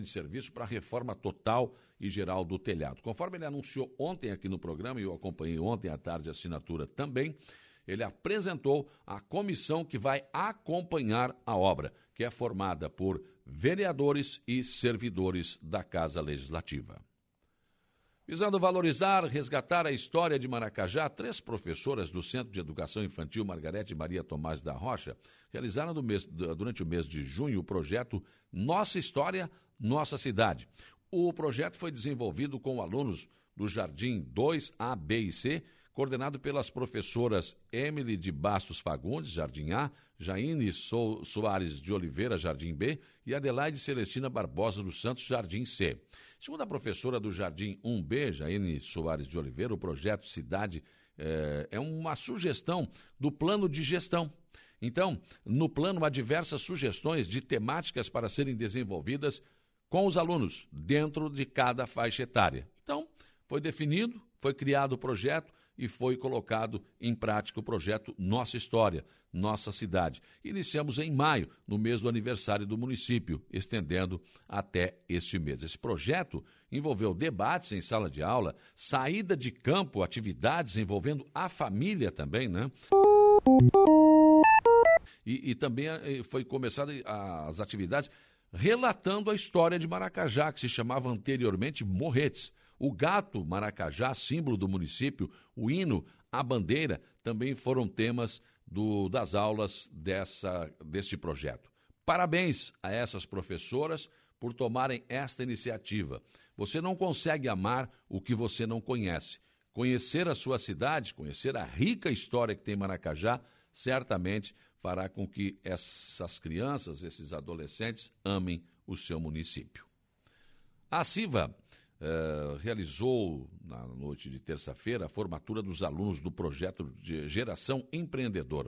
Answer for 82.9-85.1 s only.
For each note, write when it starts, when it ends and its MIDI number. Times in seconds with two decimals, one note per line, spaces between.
82.92 83.04 67
83.04 83.38 68
83.46 83.59 60
83.60 83.69 47
83.74 83.85 67
83.87 84.43 63
84.44 84.59 81
84.66 84.83 70
84.85 84.97 76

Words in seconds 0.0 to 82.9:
de serviço para a reforma total e geral do telhado. Conforme ele anunciou ontem aqui no programa, e eu acompanhei ontem à tarde a assinatura também, ele apresentou a comissão que vai acompanhar a obra, que é formada por vereadores e servidores da Casa Legislativa. Visando valorizar, resgatar a história de Maracajá, três professoras do Centro de Educação Infantil Margarete Maria Tomás da Rocha realizaram mês, durante o mês de junho o projeto Nossa História, Nossa Cidade. O projeto foi desenvolvido com alunos do Jardim 2A, B e C coordenado pelas professoras Emily de Bastos Fagundes, Jardim A, Jaine so Soares de Oliveira, Jardim B, e Adelaide Celestina Barbosa dos Santos, Jardim C. Segundo a professora do Jardim 1B, Jaine Soares de Oliveira, o projeto Cidade é, é uma sugestão do plano de gestão. Então, no plano há diversas sugestões de temáticas para serem desenvolvidas com os alunos, dentro de cada faixa etária. Então, foi definido, foi criado o projeto, e foi colocado em prática o projeto Nossa História, Nossa Cidade. Iniciamos em maio, no mês do aniversário do município, estendendo até este mês. Esse projeto envolveu debates em sala de aula, saída de campo, atividades envolvendo a família também, né?